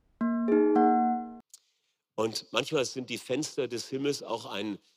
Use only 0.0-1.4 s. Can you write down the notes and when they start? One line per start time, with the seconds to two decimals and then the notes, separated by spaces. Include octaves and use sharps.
0.21 A#3
0.48 D#4 G#4
0.75 A#3 F#5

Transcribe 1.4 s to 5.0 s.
Und manchmal sind die Fenster des Himmels auch ein,